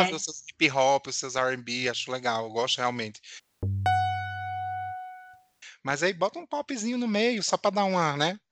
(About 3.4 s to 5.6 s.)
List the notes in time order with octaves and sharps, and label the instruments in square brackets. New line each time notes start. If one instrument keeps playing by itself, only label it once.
[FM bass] G2
[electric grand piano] F#5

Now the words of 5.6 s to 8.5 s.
Mas aí bota um popzinho no meio, só pra dar uma, né?